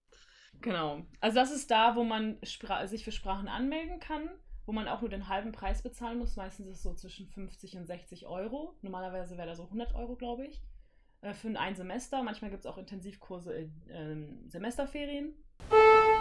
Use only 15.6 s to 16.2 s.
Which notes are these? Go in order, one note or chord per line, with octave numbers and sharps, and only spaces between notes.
A4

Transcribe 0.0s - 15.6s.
Genau. Also das ist da, wo man Spra sich für Sprachen anmelden kann, wo man auch nur den halben Preis bezahlen muss. Meistens ist es so zwischen 50 und 60 Euro. Normalerweise wäre da so 100 Euro, glaube ich. äh, für ein Semester. Manchmal gibt es auch Intensivkurse in ähm, Semesterferien,